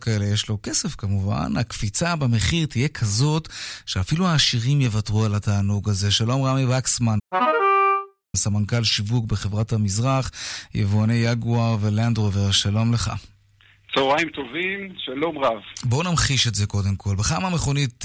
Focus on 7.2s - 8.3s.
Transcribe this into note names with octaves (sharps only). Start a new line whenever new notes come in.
F#3
B3
D#4
A#4
G4